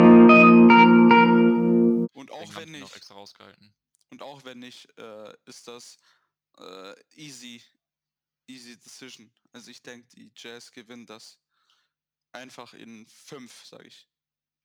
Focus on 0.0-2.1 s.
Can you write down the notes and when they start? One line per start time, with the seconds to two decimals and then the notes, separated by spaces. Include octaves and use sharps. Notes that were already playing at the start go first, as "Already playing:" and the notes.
Already playing: F3 A#3 D#4
0.29 D#5
0.70 A#4
1.11 A#4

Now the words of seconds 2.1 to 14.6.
Und auch wenn nicht, extra rausgehalten. und auch wenn nicht, äh, ist das äh, easy, easy decision. Also ich denke, die Jazz gewinnen das einfach in fünf, sage ich.